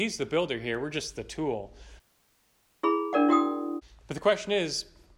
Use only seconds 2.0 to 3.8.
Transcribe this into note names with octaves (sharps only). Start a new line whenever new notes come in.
E4 G#4 B5
D4 A#4 D5 F#5
E4 F#4 G5 D#6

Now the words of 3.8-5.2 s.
But the question is